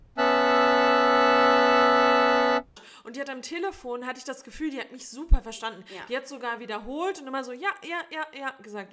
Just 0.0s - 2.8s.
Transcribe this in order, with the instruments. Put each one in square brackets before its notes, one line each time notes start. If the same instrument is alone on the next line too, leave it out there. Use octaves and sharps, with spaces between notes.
[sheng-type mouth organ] B3 C#4 E5 A5 E6 F#6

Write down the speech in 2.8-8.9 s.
ja. Und die hat am Telefon, hatte ich das Gefühl, die hat mich super verstanden. Ja. Die hat sogar wiederholt und immer so, ja, ja, ja, ja, gesagt.